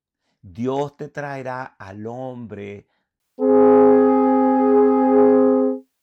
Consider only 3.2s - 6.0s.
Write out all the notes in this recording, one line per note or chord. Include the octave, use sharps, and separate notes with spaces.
C4 G#4